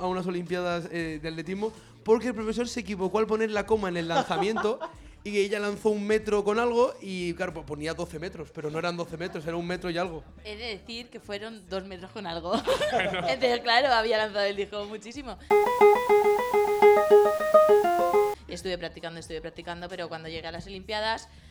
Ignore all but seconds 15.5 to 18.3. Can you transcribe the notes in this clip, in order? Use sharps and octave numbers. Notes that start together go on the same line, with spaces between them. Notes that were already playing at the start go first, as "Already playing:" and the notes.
G#4
B4
G#4
B4
G#4
G#4
B4
G#4
G#4
G#4
D#5
G#4
D#5
D#5
D#5
G#4
F4
C5
G#4